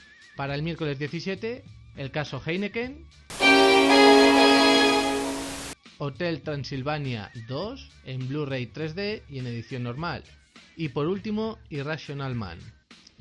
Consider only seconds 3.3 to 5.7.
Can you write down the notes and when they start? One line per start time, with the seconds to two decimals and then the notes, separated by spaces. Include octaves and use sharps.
3.40 A#3 C#4 E4 G4 G5
3.88 G#4 G#5
4.36 G#4 G#5